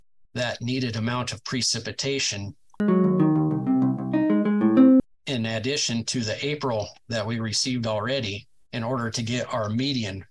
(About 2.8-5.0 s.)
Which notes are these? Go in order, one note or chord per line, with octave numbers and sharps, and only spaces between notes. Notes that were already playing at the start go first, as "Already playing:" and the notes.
Already playing: G#3
F#3
D#2
D#3
D#2
C2
C3
C2
C2
D#4
G#3
G#3
A2
C4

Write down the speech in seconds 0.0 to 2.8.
that needed amount of precipitation